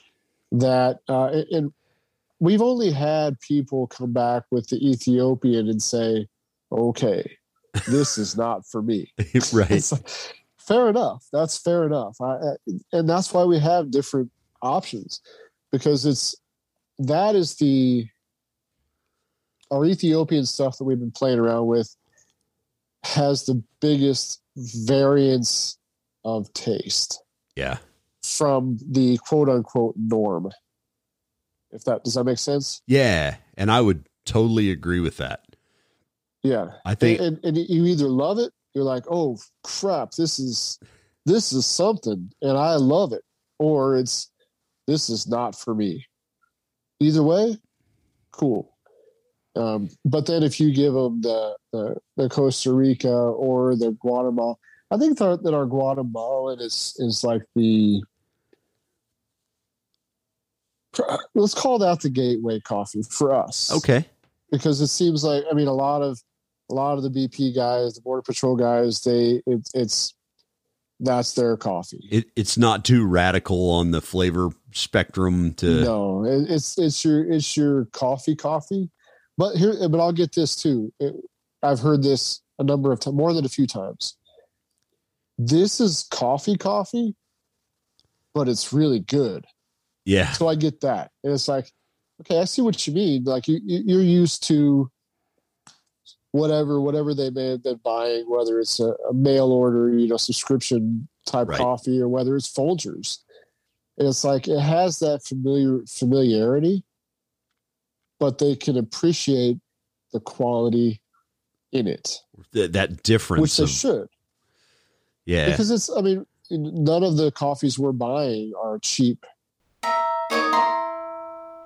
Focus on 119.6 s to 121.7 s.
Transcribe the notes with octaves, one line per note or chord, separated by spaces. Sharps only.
E5 A#5
D#4 C#5 D#5 D6
E4 A#5 C6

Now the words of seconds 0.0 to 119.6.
That uh and- we've only had people come back with the Ethiopian and say, "Okay, this is not for me." right like, fair enough. That's fair enough. I- and that's why we have different options because it's that is the our Ethiopian stuff that we've been playing around with has the biggest variance of taste yeah from the quote unquote norm. If that does that make sense? yeah and i would totally agree with that Yeah. i think and, and, and you either love it, you're like, oh crap, this is this is something, and I love it, or it's this is not for me. Either way, cool. Um, but then if you give them the, the the Costa Rica or the Guatemala, I think that, that our Guatemalan is is like the let's call that the gateway coffee for us okay because it seems like I mean a lot of a lot of the BP guys, the Border Patrol guys, they it, it's that's their coffee. it, it's not too radical on the flavor spectrum to no, it, it's it's your it's your coffee coffee. But here, but I'll get this too. It, I've heard this a number of times, more than a few times. This is coffee coffee, but it's really good. yeah So I get that. And it's like, okay, I see what you mean. Like you, you you're used to whatever whatever they may have been buying, whether it's a, a mail order, you know, subscription type Right. coffee, or whether it's Folgers. And it's like it has that familiar familiarity, but they can appreciate the quality in it, Th- that difference which they of, should yeah because it's i mean none of the coffees we're buying are cheap